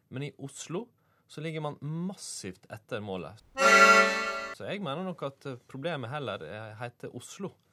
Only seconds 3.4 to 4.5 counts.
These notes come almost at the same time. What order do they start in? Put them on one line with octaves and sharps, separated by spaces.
C#4 G3 A3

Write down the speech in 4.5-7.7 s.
Så jeg mener nok at eh, problemet heller eh, heter Oslo.